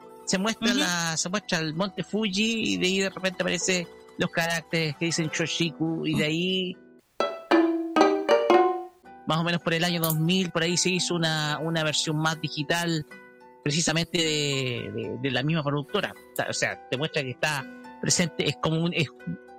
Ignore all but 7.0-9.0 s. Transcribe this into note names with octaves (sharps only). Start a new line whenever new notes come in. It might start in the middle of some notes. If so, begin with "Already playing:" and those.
E5
E4 F4
D#4 G4
A#4 D5
F4 F#4